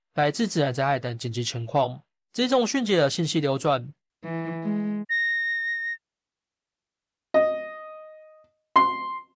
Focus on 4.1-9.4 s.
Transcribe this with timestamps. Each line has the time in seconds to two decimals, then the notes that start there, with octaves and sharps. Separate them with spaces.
4.24 E3
4.63 G#3
5.09 A#6
7.34 D#5
8.76 C6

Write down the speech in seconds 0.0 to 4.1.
乃至自然灾害等紧急情况。这种迅捷的信息流转，